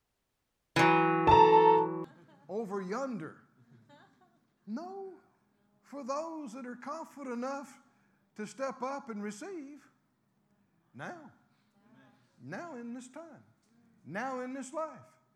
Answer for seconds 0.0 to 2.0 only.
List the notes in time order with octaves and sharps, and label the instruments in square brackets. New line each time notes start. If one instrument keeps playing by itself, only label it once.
[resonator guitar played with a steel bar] E3 F#3
[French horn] A4 [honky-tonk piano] A5 A#5